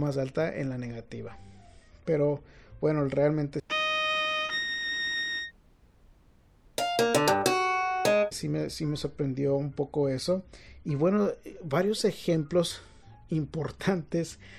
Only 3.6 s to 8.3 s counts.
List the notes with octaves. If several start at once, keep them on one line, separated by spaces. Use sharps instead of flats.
D#5
A#6
F5
A#3
D3
G2
F#4
G#3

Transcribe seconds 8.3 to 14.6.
sí me, sí me sorprendió un poco eso. Y bueno, varios ejemplos importantes